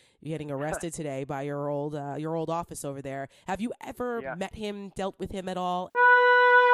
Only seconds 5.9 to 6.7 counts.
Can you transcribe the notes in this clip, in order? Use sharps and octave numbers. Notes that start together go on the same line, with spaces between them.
B4